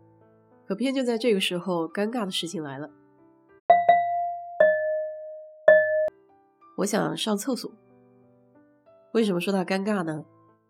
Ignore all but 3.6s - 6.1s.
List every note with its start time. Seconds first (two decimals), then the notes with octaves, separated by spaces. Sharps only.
3.70 F5
3.89 F5
4.60 D#5
5.68 D#5